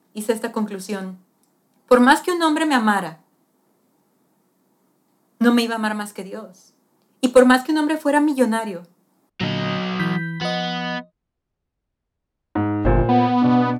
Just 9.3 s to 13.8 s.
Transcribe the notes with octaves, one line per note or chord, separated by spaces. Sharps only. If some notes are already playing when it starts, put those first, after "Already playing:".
A#2 D3 F#3 D#5
E3 G6 B6
F3 B3 D#5
G#2
G1 A#2 C5
B3
B2 D4